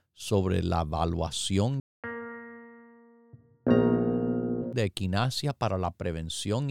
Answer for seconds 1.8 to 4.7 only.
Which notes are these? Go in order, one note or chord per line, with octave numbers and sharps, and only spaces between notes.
A#3
A#1 D#3 A#3 B3 A#5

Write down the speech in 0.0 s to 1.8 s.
sobre la evaluación